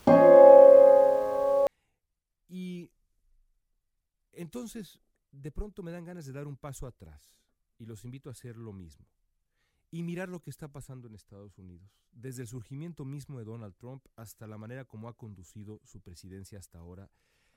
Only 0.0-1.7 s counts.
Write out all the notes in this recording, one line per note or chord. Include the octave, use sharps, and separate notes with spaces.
C#4 G#4 C5 D#5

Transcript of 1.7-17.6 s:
Y entonces, de pronto me dan ganas de dar un paso atrás, y los invito a hacer lo mismo y mirar lo que está pasando en Estados Unidos, desde el surgimiento mismo de Donald Trump hasta la manera como ha conducido su presidencia hasta ahora,